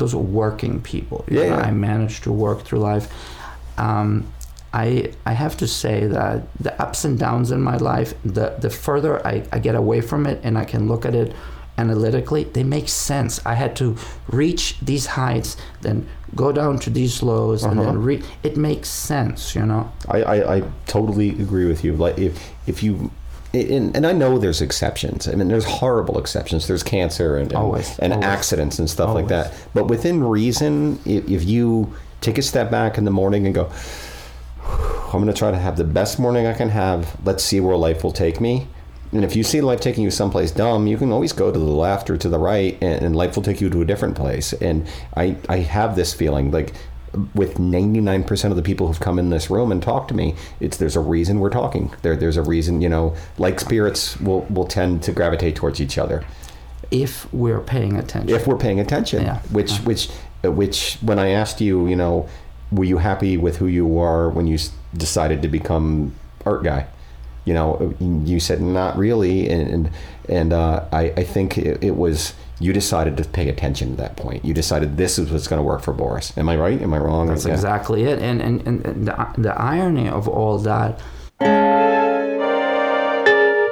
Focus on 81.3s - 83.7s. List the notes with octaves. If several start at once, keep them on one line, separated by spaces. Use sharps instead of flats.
G#3 C#4 F5 A5
A4 G#5
D#4 A#4 C5 D5 F5 G5
G#4 A#4 D5 A6